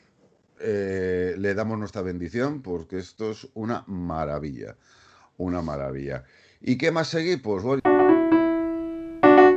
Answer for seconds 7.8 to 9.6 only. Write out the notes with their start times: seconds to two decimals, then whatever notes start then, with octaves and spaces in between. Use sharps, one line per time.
7.85 D4 F#4
7.99 F#4
8.09 E4
8.32 E4
9.23 D4 F#4
9.38 F#4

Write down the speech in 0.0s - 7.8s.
eh, le damos nuestra bendición porque esto es una maravilla, una maravilla. ¿Y qué más seguir? Pues